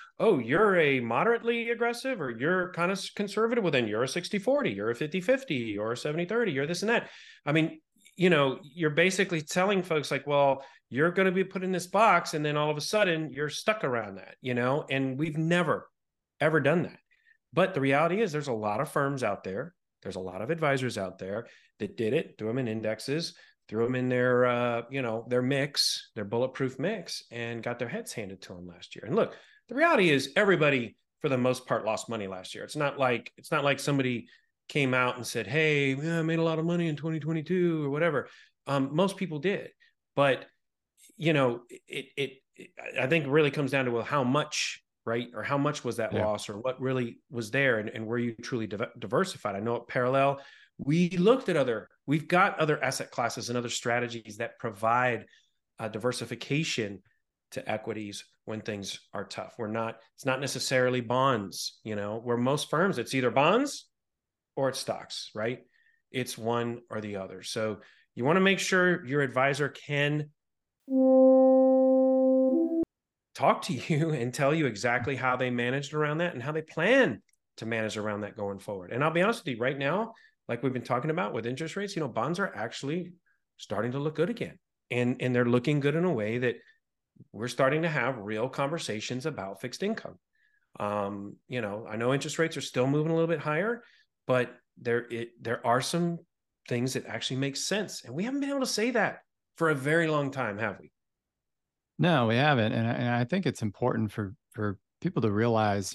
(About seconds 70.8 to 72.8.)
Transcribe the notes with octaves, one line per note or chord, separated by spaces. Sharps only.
C4
E4